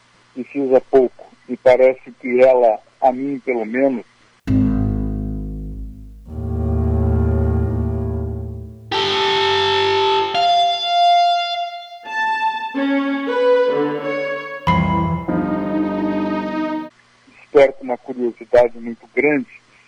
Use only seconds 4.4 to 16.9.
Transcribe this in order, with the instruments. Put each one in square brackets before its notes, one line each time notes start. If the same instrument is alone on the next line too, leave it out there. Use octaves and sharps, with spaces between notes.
[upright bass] G#1 D#3
[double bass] D#2 A2
[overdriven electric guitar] G4 A4
F5
[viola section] A5
C#4
B4
D3
C#5
[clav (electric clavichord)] C2 F2 C5 [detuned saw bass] E3 [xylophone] B5 C7
[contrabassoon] G1 [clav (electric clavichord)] F3 [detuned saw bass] D#4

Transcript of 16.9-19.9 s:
desperta uma curiosidade muito grande,